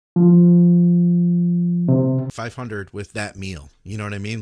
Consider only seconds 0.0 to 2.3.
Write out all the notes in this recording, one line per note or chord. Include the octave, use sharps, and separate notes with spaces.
F3
C3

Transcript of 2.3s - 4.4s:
500 with that meal. You know what I mean?